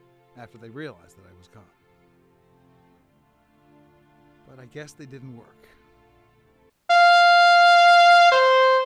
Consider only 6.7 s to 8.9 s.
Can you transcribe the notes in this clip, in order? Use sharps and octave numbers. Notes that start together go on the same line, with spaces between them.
F5
C5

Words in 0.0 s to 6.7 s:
after they realized that I was gone. But I guess they didn't work.